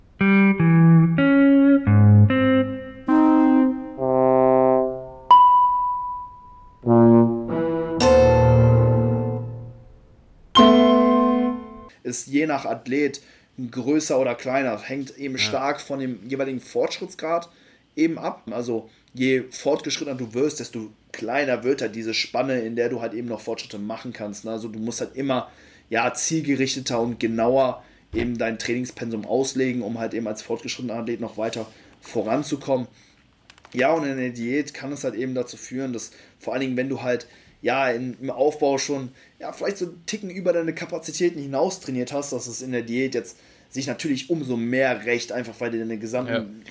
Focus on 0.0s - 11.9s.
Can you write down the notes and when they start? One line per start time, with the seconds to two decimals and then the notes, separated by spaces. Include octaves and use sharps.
0.21 G3
0.60 E3
1.18 C#4
1.87 G#2
2.30 C4
3.08 C4 D#4
4.00 C3
5.31 B5
6.86 A#2
7.49 E3
8.00 D#2 A#2 B3 A4 C5
10.55 A3 B3 C6 G7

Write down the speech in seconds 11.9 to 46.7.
ist je nach Athlet größer oder kleiner, hängt eben ja. stark von dem jeweiligen Fortschrittsgrad eben ab. Also je fortgeschrittener du wirst, desto kleiner wird halt diese Spanne, in der du halt eben noch Fortschritte machen kannst. Also du musst halt immer ja zielgerichteter und genauer eben dein Trainingspensum auslegen, um halt eben als fortgeschrittener Athlet noch weiter voranzukommen. Ja, und in der Diät kann es halt eben dazu führen, dass vor allen Dingen, wenn du halt ja in, im Aufbau schon ja vielleicht so einen Ticken über deine Kapazitäten hinaus trainiert hast, dass es in der Diät jetzt sich natürlich umso mehr recht, einfach weil deine gesamten ja.